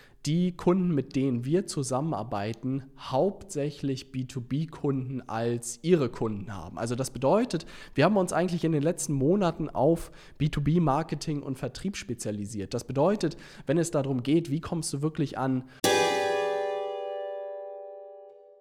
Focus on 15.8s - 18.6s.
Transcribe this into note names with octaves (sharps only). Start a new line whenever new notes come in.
G4 G#4 B4 D5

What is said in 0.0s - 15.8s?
die Kunden, mit denen wir zusammenarbeiten, hauptsächlich B2B-Kunden als ihre Kunden haben. Also das bedeutet, wir haben uns eigentlich in den letzten Monaten auf B2B-Marketing und Vertrieb spezialisiert. Das bedeutet, wenn es darum geht, wie kommst du wirklich an